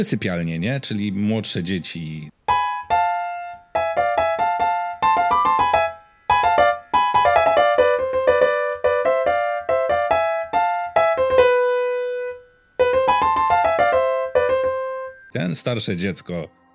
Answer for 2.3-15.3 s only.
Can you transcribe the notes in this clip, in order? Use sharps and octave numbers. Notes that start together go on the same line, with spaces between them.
G#5 B5
F5 A5
E5 G#5
D5 F5
E5 G#5
F5 A5
F5 A5
A5 C6
F5 A5
B5 D6
A5 C6
G#5 B5
E5 G#5
G#5 B5
F5 A5
D5 F5
G#5 B5
G#5 B5
D5 F5
E5 G#5
E5 G#5
D5 F5
B4 D5
C5
C5
B4 D5
B4 D5
B4 D5
C5 E5
D5 F5
C5 E5
D5 F5
E5 G#5
F5 A5
E5 G#5
C5
C5
B4
B4
C5
G#5 B5
A5 C6
A5 C6
F5 A5
E5 G#5
D5 F5
C5 E5
B4 D5
C5
C5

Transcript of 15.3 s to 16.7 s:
ten starsze dziecko